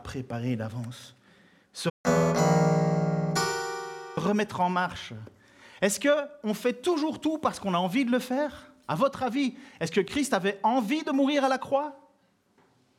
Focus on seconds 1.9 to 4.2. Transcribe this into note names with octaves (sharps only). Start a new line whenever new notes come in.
B1 E2 B3
A#1 D#3 A#3 B5
F#4 G4 A#4 D6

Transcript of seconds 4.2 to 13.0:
remettre en marche. Est-ce qu'on fait toujours tout parce qu'on a envie de le faire? À votre avis, est-ce que Christ avait envie de mourir à la croix?